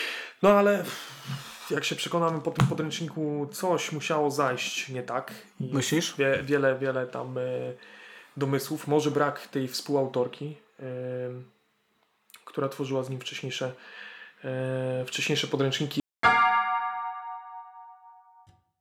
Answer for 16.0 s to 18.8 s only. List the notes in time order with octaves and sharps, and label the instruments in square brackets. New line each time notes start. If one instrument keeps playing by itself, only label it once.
[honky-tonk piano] F#5 A#5 D6 F6 G#6 C7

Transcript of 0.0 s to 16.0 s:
No ale jak się przekonamy po tym podręczniku, coś musiało zajść nie tak. I Myślisz? Wie, wiele, wiele tam domysłów. Może brak tej współautorki, która tworzyła z nim wcześniejsze, wcześniejsze podręczniki.